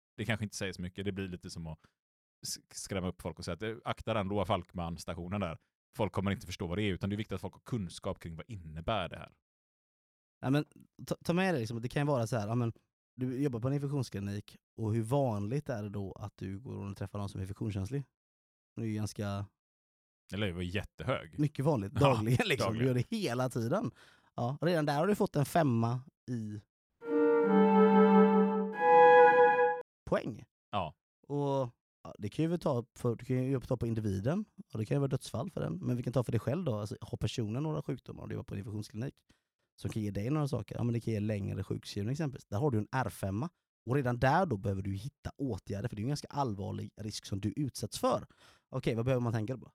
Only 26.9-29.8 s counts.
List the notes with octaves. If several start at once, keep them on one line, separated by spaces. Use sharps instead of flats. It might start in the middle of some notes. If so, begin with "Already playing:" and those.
D4 A#4
G3 A4
B4 G#5